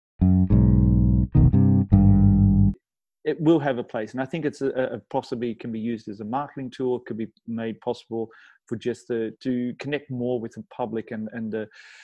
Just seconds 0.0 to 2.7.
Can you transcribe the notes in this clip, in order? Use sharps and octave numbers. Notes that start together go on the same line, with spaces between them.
F#2
B1 G#2
F1 B1 B2 D#3
G2 C3
G#1 G2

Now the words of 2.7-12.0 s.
it will have a place, and I think it's a, a, possibly can be used as a marketing tool. It could be made possible for just the, to connect more with the public and and the